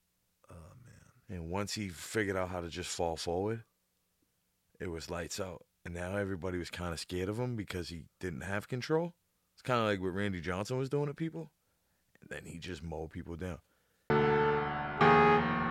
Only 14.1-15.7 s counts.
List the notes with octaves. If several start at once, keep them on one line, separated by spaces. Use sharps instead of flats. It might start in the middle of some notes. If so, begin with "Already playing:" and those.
Already playing: E1 D2 D3 A4
F1 D#2 D#3 G#4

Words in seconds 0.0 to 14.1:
Oh man. And once he figured out how to just fall forward, it was lights out. And now everybody was kind of scared of him because he didn't have control. It's kind of like what Randy Johnson was doing to people. And then he just mowed people down.